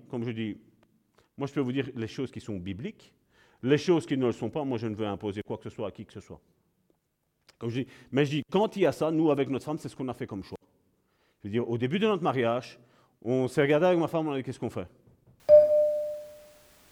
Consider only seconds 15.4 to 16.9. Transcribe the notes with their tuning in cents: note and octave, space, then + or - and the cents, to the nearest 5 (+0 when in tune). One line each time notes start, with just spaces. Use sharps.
D5 +35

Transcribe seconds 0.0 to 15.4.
Comme je dis, moi je peux vous dire les choses qui sont bibliques. Les choses qui ne le sont pas, moi je ne veux imposer quoi que ce soit à qui que ce soit. Comme je dis, mais je dis, quand il y a ça, nous avec notre femme, c'est ce qu'on a fait comme choix. Je veux dire, au début de notre mariage, on s'est regardé avec ma femme, on a dit qu'est-ce qu'on fait?